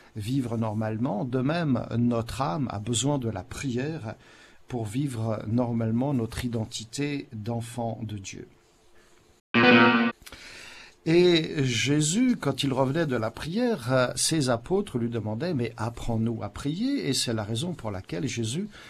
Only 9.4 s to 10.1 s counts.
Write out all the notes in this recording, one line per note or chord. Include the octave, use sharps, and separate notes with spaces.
A#2
B3
A#2